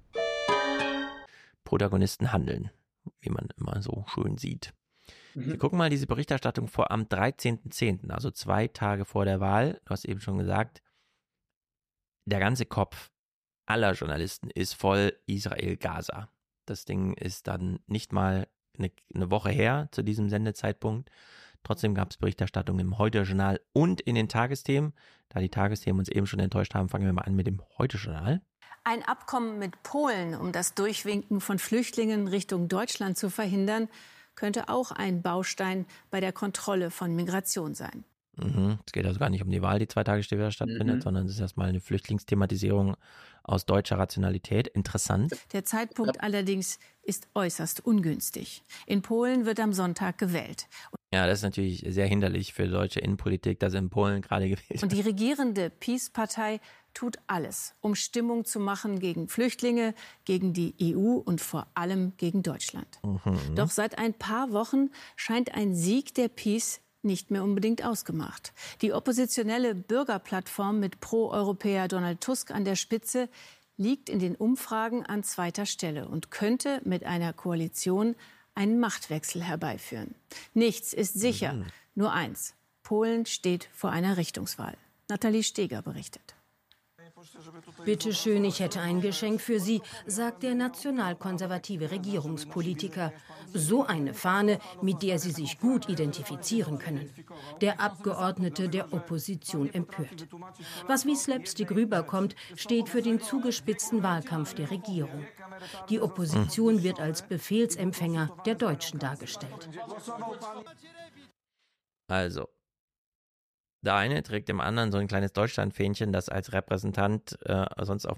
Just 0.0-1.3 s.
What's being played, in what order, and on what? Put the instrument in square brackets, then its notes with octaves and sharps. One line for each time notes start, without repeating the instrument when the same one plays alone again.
[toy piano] A#4 E5 [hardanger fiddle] D5
[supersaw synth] C#4 G6 A#6 [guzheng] G#4 G5 [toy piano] B5
[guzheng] G#5 A5